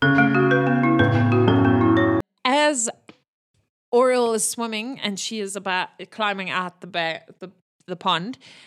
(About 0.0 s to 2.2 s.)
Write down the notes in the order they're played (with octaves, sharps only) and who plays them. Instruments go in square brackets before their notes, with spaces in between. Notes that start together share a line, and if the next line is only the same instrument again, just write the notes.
[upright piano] C#3 [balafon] A4
[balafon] A3
F#4
B4
B3
E4
[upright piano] A2 [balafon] B4
[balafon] B3
F#4
[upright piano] F#2 [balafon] A4
[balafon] B3
E4
C#5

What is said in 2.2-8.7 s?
As Oriel is swimming and she is about climbing out the ba- the, the pond.